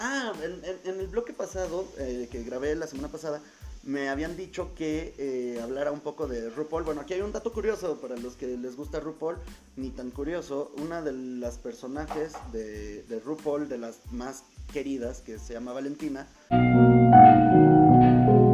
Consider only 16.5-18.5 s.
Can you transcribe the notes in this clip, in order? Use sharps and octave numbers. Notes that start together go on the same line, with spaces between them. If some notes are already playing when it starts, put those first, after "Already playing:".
Already playing: B1 F5
B2 A#3
G#2 F#5
D#3 F#3
B1
B2 G#3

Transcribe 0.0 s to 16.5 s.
Ah, en el bloque pasado, eh, que grabé la semana pasada, me habían dicho que eh, hablara un poco de RuPaul. Bueno, aquí hay un dato curioso para los que les gusta RuPaul, ni tan curioso. Una de las personajes de, de RuPaul, de las más queridas, que se llama Valentina,